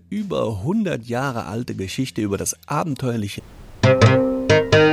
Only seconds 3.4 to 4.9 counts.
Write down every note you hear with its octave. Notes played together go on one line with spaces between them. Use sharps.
C3
A#2
C3
D#3
D#3